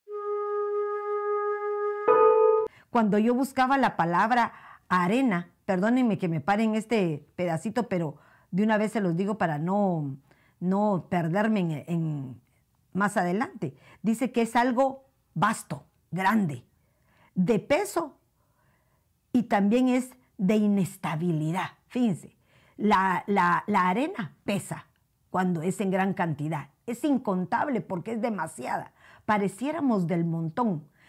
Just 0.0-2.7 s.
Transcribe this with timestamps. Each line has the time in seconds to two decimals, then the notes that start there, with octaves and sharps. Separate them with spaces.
0.08 G#4
2.08 A4 B4 D#6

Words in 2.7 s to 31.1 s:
Cuando yo buscaba la palabra arena, perdónenme que me paren este pedacito, pero de una vez se los digo para no, no perderme en, más adelante. Dice que es algo vasto, grande, de peso y también es de inestabilidad. Fíjense, la, la, la arena pesa cuando es en gran cantidad. Es incontable porque es demasiada. Pareciéramos del montón,